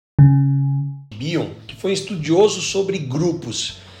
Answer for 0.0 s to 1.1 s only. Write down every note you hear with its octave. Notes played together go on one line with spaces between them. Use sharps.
C#3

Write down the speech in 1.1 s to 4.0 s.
Bion, que foi um estudioso sobre grupos.